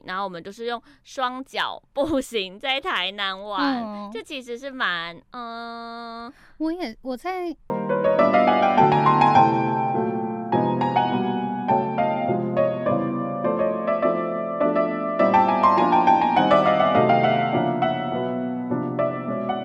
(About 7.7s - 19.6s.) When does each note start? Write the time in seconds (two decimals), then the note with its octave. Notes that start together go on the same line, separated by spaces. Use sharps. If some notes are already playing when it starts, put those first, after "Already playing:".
Already playing: D#3 G3 A#3 D#4 A#4 C5
7.89 B4 C#5
8.04 C#5 D#5
8.19 A#2 G3 B3 D4 D5 E5
8.33 D#5 F5
8.47 F#5 G#5
8.62 F5 G5
8.77 D3 F#3 A3 G5 A5
8.92 G#5 A#5
9.06 A#5 C6
9.21 G#5 A#5
9.35 C3 E3 A3 G5 A5
9.94 A#2 F#3 A3
10.52 C3 F3 G#3 B3 D#4 G#5 A#5
10.81 G#5 A#5
10.96 F#5 G#5
11.11 B2 G3 A#3
11.68 C#3 F#3 A3 C#4 G5 A5
11.98 D#5 F5
12.27 C3 F3 G#3
12.57 C#5 D#5
12.86 C#3 E3 G3 B3 D#4 C5 D5
13.44 F3 A3 C#4 C5 D5
13.59 C#5 D#5
13.87 D5 E5
14.02 F3 A3 C4 D#4 D5 E5
14.60 F3 A3 D4 D5 E5
14.76 D5 E5
15.19 A#2 G3 C4 D#4 D5 E5
15.34 G5 A5
15.48 G#5 A#5
15.63 A#5 C6
15.77 F3 A#3 D4 G#5 A#5
15.92 G5 A5
16.07 G5 A5
16.21 G#5 A#5
16.36 D#3 G3 C4 D#4 F#5 G#5
16.51 D5 E5
16.66 D#5 F5
16.79 E5 F#5
16.95 C3 D#3 F#3 A3 D#5 F5
17.09 F5 G5
17.23 E5 F#5
17.53 C#3 F3 A#3 D4
17.82 E5 F#5
18.12 B2 F#3 B3
18.70 C3 F3 A#3 D4
18.99 D5 E5
19.28 B2 G#3 C#4
19.49 F#5